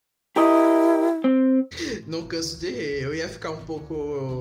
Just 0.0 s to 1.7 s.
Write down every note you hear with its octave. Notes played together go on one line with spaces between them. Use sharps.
E4 G4 A#4 D#5
C4